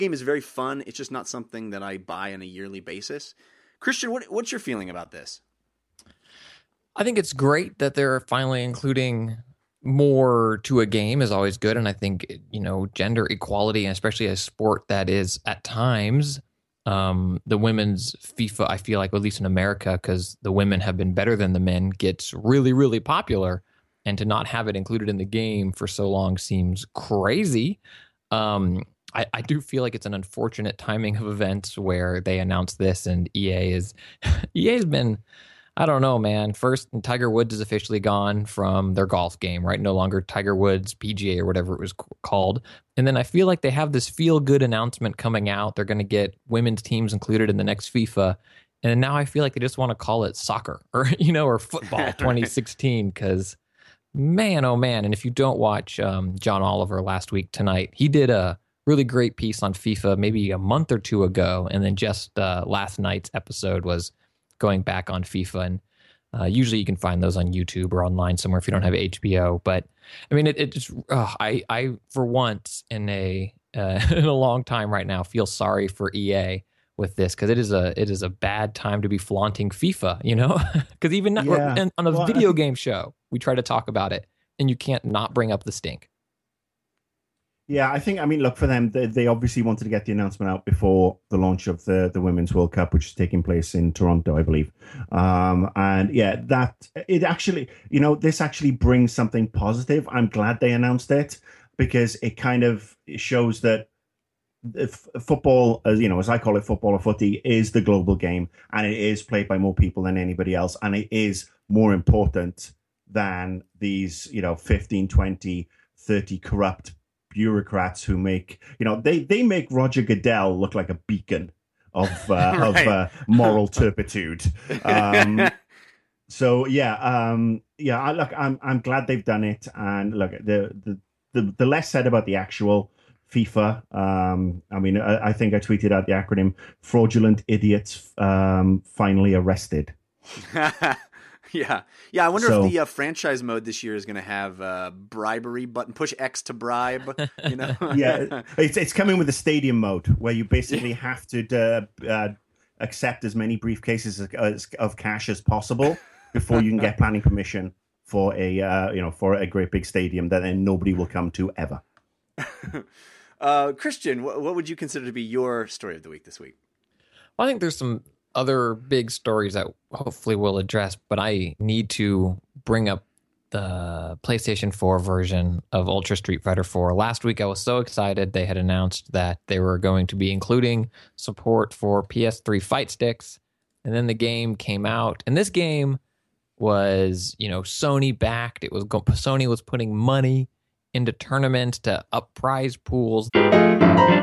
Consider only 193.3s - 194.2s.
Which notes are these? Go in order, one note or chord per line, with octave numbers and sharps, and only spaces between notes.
G#2 F4 G4 B4
F3 A3 F4 G#4 D#5
G#1 F#2 F3 E4
C5 A#5 B5
F3 G3 D4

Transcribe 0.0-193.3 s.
game is very fun. It's just not something that I buy on a yearly basis. Christian, what, what's your feeling about this? I think it's great that they're finally including more to a game is always good. And I think, you know, gender equality, especially a sport that is at times um, the women's FIFA, I feel like, at least in America, because the women have been better than the men, gets really, really popular. And to not have it included in the game for so long seems crazy. Um, I, I do feel like it's an unfortunate timing of events where they announced this and EA is EA's been I don't know, man. First, Tiger Woods is officially gone from their golf game, right? No longer Tiger Woods PGA or whatever it was called. And then I feel like they have this feel good announcement coming out. They're going to get women's teams included in the next FIFA. And now I feel like they just want to call it soccer or, you know, or football 2016 because man, oh man. And if you don't watch um, John Oliver last week tonight, he did a really great piece on FIFA maybe a month or two ago, and then just uh, last night's episode was going back on FIFA. And uh, usually you can find those on YouTube or online somewhere if you don't have HBO. But I mean, it, it just, uh, I, I, for once in a, uh, in a long time right now, feel sorry for EA with this because it is a it is a bad time to be flaunting FIFA, you know? Because even not, yeah. on a well, video game show, we try to talk about it, and you can't not bring up the stink. Yeah, I think I mean, look for them. They, they, obviously wanted to get the announcement out before the launch of the the Women's World Cup, which is taking place in Toronto, I believe. Um, and yeah, that it actually, you know, this actually brings something positive. I'm glad they announced it because it kind of shows that if football, as you know, as I call it, football or footy, is the global game, and it is played by more people than anybody else, and it is more important than these, you know, 15, 20, 30 corrupt bureaucrats who make, you know, they they make Roger Goodell look like a beacon of uh, right. of uh, moral turpitude. Um, so yeah, um, yeah. I, look, I'm I'm glad they've done it, and look, the the the, the less said about the actual FIFA. Um, I mean, I, I, think I tweeted out the acronym "fraudulent idiots" um, finally arrested. yeah, yeah. I wonder so, if the uh, franchise mode this year is going to have uh, bribery button, push X to bribe. You know, yeah, it's it's coming with a stadium mode where you basically have to uh, uh, accept as many briefcases as, as, of cash as possible before you can get planning permission for a uh, you know for a great big stadium that then nobody will come to ever. Uh, Christian, what, what would you consider to be your story of the week this week? Well, I think there's some other big stories that hopefully we'll address, but I need to bring up the PlayStation 4 version of Ultra Street Fighter 4. Last week I was so excited they had announced that they were going to be including support for PS3 fight sticks. And then the game came out. And this game was, you know, Sony backed. It was Sony was putting money into tournaments to up prize pools.